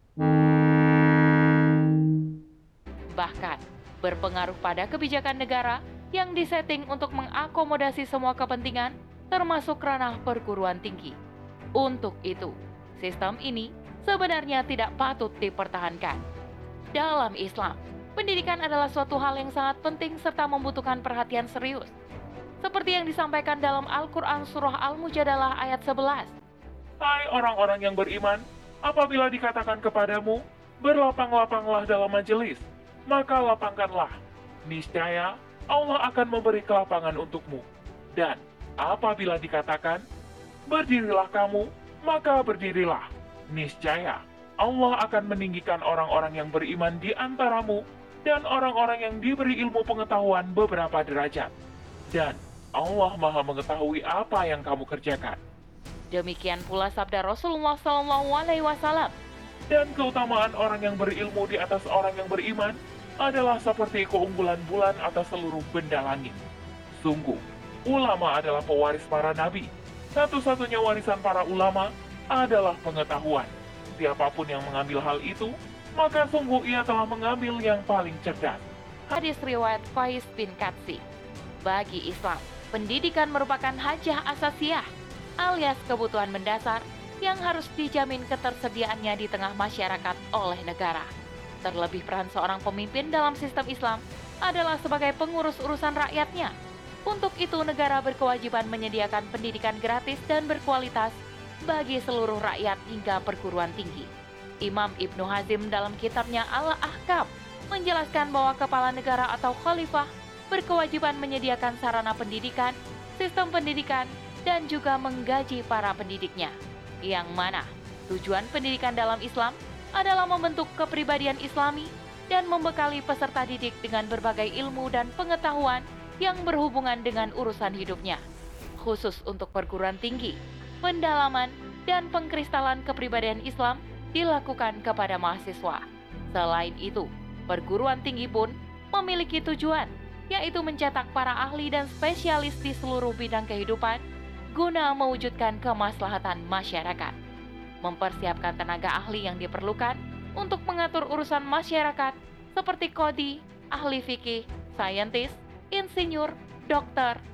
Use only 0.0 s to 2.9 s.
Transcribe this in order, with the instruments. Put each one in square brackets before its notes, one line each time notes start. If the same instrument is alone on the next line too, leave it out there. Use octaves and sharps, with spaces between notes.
[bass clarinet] F2 [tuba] D#3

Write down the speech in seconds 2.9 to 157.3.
Bahkan berpengaruh pada kebijakan negara yang disetting untuk mengakomodasi semua kepentingan termasuk ranah perguruan tinggi. Untuk itu, sistem ini sebenarnya tidak patut dipertahankan. Dalam Islam, pendidikan adalah suatu hal yang sangat penting serta membutuhkan perhatian serius. Seperti yang disampaikan dalam Al-Quran Surah Al-Mujadalah ayat 11. Hai orang-orang yang beriman, apabila dikatakan kepadamu, berlapang-lapanglah dalam majelis, maka lapangkanlah. Niscaya Allah akan memberi kelapangan untukmu. Dan apabila dikatakan, berdirilah kamu, maka berdirilah niscaya Allah akan meninggikan orang-orang yang beriman di antaramu dan orang-orang yang diberi ilmu pengetahuan beberapa derajat. Dan Allah Maha mengetahui apa yang kamu kerjakan. Demikian pula sabda Rasulullah SAW. Dan keutamaan orang yang berilmu di atas orang yang beriman adalah seperti keunggulan bulan atas seluruh benda langit. Sungguh, ulama adalah pewaris para nabi. Satu-satunya warisan para ulama adalah pengetahuan. Siapa pun yang mengambil hal itu, maka sungguh ia telah mengambil yang paling cerdas. Hadis riwayat Faiz bin Katsi. Bagi Islam, pendidikan merupakan hajah asasiah alias kebutuhan mendasar yang harus dijamin ketersediaannya di tengah masyarakat oleh negara. Terlebih peran seorang pemimpin dalam sistem Islam adalah sebagai pengurus urusan rakyatnya. Untuk itu negara berkewajiban menyediakan pendidikan gratis dan berkualitas bagi seluruh rakyat hingga perguruan tinggi. Imam Ibnu Hazim dalam kitabnya Al-Ahkam menjelaskan bahwa kepala negara atau khalifah berkewajiban menyediakan sarana pendidikan, sistem pendidikan, dan juga menggaji para pendidiknya. Yang mana tujuan pendidikan dalam Islam adalah membentuk kepribadian Islami dan membekali peserta didik dengan berbagai ilmu dan pengetahuan yang berhubungan dengan urusan hidupnya, khusus untuk perguruan tinggi pendalaman, dan pengkristalan kepribadian Islam dilakukan kepada mahasiswa. Selain itu, perguruan tinggi pun memiliki tujuan, yaitu mencetak para ahli dan spesialis di seluruh bidang kehidupan guna mewujudkan kemaslahatan masyarakat. Mempersiapkan tenaga ahli yang diperlukan untuk mengatur urusan masyarakat seperti kodi, ahli fikih, saintis, insinyur, dokter,